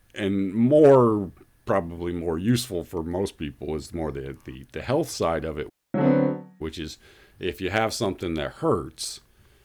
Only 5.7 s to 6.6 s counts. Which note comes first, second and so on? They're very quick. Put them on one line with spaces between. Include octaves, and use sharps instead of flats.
F#3 D3 C4 B3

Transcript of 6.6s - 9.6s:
which is if you have something that hurts